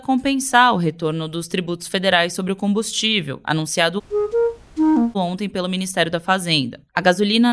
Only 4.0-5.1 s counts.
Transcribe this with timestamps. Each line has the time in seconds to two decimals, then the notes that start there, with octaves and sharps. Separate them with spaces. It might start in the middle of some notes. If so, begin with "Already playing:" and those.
4.12 G#4
4.32 A#4
4.78 D#4
4.97 A#3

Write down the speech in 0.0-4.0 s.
compensar o retorno dos tributos federais sobre o combustível, anunciado